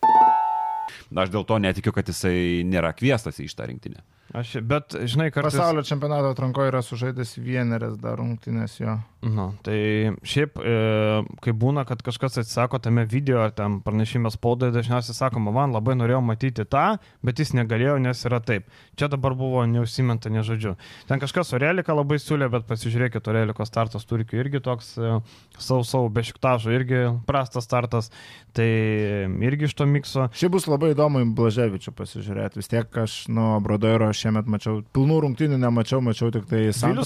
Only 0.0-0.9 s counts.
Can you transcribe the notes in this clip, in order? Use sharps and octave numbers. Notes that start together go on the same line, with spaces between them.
A5
A#5
F#5
E6
G#5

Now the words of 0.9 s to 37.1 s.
aš dėl to netikiu, kad jisai nėra kviestas į šitą rinktinę. Aš, bet, žinai, kartais... Pasaulio čempionato atrankoje yra sužaidęs vieneris dar rungtynės jo. Nu, tai šiaip, e, kai būna, kad kažkas atsisako tame video ar tam pranešime spaudai, dažniausiai sakoma, man labai norėjau matyti tą, bet jis negalėjo, nes yra taip. Čia dabar buvo neusimenta, nežodžiu. Ten kažkas Orelika labai siūlė, bet pasižiūrėkite, Oreliko startas Turkijoje irgi toks e, savo, savo bešiktažo, irgi prastas startas. Tai irgi iš to mikso. Šiaip bus labai įdomu į Blaževičių pasižiūrėti. Vis tiek aš nuo Brodoiro šiemet mačiau, pilnų rungtynių nemačiau, mačiau tik tai santraukas.